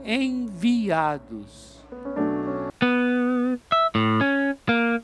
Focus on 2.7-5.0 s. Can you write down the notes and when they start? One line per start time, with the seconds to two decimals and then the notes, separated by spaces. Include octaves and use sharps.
2.82 B3
3.72 E5
3.95 A2
4.21 C#4
4.69 A#3